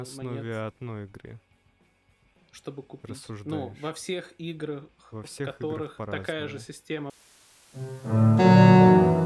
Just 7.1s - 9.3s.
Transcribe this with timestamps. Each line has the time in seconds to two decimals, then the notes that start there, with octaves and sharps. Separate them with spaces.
7.74 C3
8.05 A2 D3
8.39 A#2 D3 F#3
8.80 F#2 D#3 E3